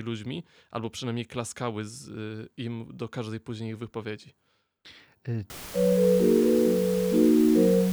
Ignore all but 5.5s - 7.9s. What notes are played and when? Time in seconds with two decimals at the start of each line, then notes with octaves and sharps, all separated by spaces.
5.74 F#3 B4 C#5
5.96 A4 B4
6.19 A#3 D#4 F#4 G#4 A#4
6.42 A4 B4
6.65 F#3
7.11 A#3 D#4 F#4
7.55 F#3 A#4 C5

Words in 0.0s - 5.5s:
ludźmi, albo przynajmniej klaskały z, y, im do każdej później ich wypowiedzi. Y,